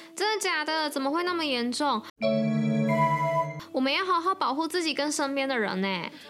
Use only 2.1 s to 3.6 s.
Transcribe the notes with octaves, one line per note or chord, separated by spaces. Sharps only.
D3 D#3 A3 C#5 E5 D7
E5 B5 C7